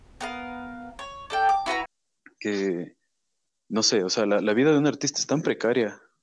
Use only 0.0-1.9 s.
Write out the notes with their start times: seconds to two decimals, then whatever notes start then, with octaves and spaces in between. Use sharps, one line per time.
0.21 B3 A#4 F5
0.99 C#5
1.30 D4 A4 G5
1.49 D6
1.66 E4 F#4 B4 A#5